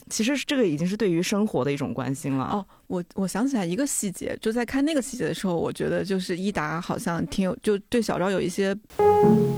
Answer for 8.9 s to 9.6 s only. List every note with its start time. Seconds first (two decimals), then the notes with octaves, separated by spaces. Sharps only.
8.99 F#2 G#4
9.23 C#3 F3 A3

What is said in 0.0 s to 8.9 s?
其实这个已经是对于生活的一种关心了。哦，我我想起来一个细节，就在看那个细节的时候，我觉得就是伊达好像挺有，就对小昭有一些